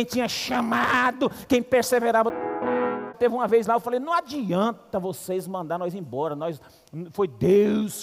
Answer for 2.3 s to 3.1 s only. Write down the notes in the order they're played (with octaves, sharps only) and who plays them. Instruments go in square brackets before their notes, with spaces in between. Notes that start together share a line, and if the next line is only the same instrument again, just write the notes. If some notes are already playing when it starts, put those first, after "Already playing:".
Already playing: [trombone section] G#2 B2 [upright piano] E4
[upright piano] G#4
[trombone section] G#2 B2 [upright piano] B3
[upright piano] G#3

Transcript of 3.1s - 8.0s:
Teve uma vez lá, eu falei: não adianta vocês mandar nós embora. Nós, foi Deus